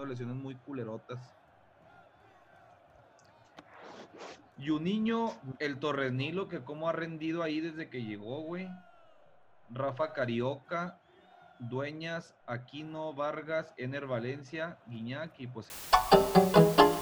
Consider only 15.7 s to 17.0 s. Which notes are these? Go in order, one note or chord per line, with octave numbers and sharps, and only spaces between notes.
E5 F#5 A5 B5 C#6 D6
C3 G3 C4 A4 D#5 G5
F#3 G3
E3 G#3 B4
D4 F4 G#4 E5 A5 C6